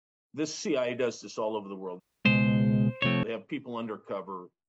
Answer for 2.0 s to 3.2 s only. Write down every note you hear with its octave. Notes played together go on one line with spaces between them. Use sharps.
C#2 B2 G#3 C5
C3 F3 A3 C4 C#5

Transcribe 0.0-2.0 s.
This CIA does this all over the world.